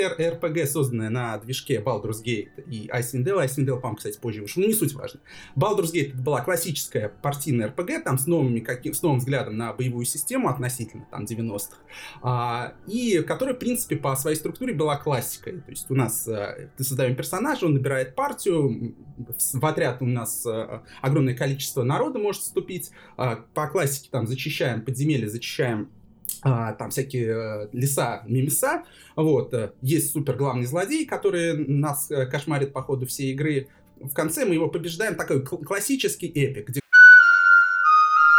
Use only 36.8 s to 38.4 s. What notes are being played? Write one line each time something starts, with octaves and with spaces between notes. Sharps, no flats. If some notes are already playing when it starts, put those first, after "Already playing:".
F#6
F#6
F6
D#6
F6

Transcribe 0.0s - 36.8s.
RPG, созданная на движке Baldur's Gate и Icewind Dale. Icewind Dale, по-моему, кстати, позже вышел, но не суть важно. Baldur's Gate— была классическая партийная RPG, там с, новыми, каким, с новым взглядом на боевую систему относительно там 90-х, а, и которая, в принципе, принципе, по своей структуре была классикой. То есть у нас э, ты создаем персонажа, он набирает партию, в отряд у нас э, огромное количество народа может вступить. Э, по классике там зачищаем подземелья, зачищаем а, там всякие э, леса, мимеса, вот, э, есть супер главный злодей, который нас э, кошмарит по ходу всей игры, в конце мы его побеждаем, такой классический эпик, где